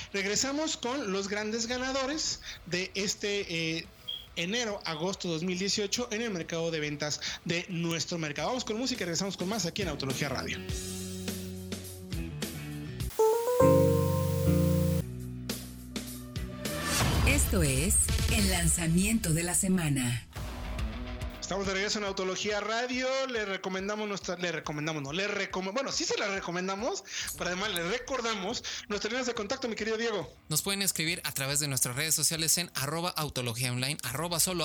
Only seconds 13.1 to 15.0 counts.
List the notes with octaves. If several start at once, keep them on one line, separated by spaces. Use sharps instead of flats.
A4
A#4
B4
F#2 C#3 E3 A#4 C5
F2 D3 F3